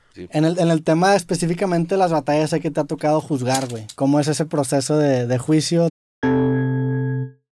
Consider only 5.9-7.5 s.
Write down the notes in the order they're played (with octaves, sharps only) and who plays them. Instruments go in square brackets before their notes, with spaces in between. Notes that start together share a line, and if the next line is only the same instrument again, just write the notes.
[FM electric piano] C3 A4 G#6